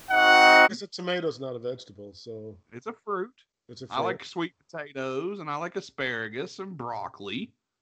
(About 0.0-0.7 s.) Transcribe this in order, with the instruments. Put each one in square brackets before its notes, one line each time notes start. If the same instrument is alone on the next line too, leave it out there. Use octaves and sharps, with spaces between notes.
[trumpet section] C4 D#4 F#4 F#5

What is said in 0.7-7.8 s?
guess a tomato's not a vegetable, so It's a fruit. it's a. I fruit. like sweet potatoes and I like asparagus and broccoli.